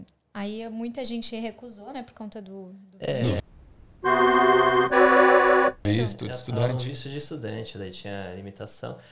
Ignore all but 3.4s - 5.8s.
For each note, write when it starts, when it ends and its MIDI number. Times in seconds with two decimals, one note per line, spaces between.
4.05 4.86 48
4.05 4.86 59
4.05 4.86 66
4.05 4.86 84
4.05 4.86 91
4.91 5.67 60
4.91 5.67 66
4.91 5.67 71
4.91 5.67 73
4.91 5.67 74